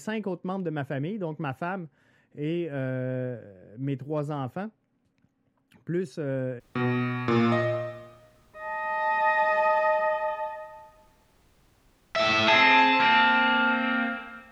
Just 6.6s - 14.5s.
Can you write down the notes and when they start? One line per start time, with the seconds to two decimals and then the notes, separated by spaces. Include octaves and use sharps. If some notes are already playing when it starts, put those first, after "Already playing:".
6.75 B2
7.28 A#2
7.52 D#5
8.59 D#5 A5
12.16 A2 E5
12.48 C4 G#4 A5
13.00 A#3 C4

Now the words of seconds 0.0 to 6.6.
cinq autres membres de ma famille, donc ma femme et euh, mes trois enfants, plus euh,